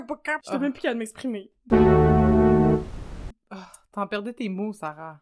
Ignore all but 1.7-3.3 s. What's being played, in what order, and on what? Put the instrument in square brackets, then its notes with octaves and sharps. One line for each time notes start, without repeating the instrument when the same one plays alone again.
[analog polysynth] D#2 A3 F#4